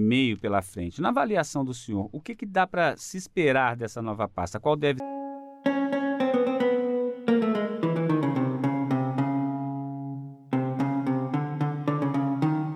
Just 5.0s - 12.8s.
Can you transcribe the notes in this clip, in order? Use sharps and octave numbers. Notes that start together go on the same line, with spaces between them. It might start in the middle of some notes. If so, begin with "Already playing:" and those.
Already playing: C#4
C#4
C#4
C4
B3
C4
B3
A#3
A3
G#3
E3
E3
D#3
C#3
C3
C#3
C3
C#3
C3
C#3
C3
D3
D3
D3
C#3
C#3
D#3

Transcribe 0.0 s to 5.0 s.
meio pela frente. Na avaliação do senhor, o que, que dá para se esperar dessa nova pasta? Qual deve